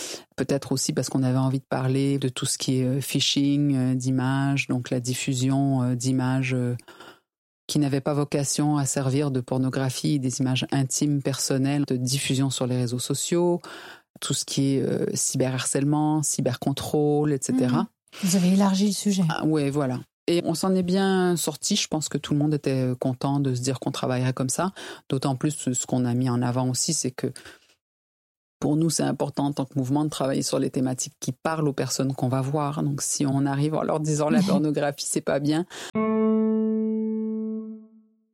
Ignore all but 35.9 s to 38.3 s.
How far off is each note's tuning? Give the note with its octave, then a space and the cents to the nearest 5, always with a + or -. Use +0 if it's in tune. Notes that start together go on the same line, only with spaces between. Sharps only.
A3 -5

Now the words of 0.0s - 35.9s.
Peut-être aussi parce qu'on avait envie de parler de tout ce qui est euh, phishing euh, d'images, donc la diffusion euh, d'images qui n'avaient pas vocation à servir de pornographie, des images intimes, personnelles, de diffusion sur les réseaux sociaux, tout ce qui est cyberharcèlement, cybercontrôle, etc. Mmh. Vous avez élargi le sujet. Ah, oui, voilà. Et on s'en est bien sorti. Je pense que tout le monde était content de se dire qu'on travaillerait comme ça. D'autant plus ce qu'on a mis en avant aussi, c'est que pour nous, c'est important en tant que mouvement de travailler sur les thématiques qui parlent aux personnes qu'on va voir. Donc, si on arrive en leur disant la pornographie, c'est pas bien,